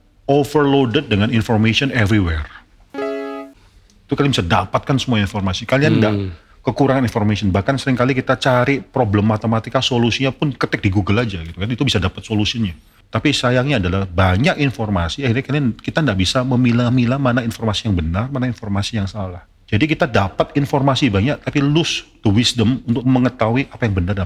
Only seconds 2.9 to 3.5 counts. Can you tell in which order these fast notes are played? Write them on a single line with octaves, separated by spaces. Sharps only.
C#4 G#4 E5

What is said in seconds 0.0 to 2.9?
overloaded dengan information everywhere.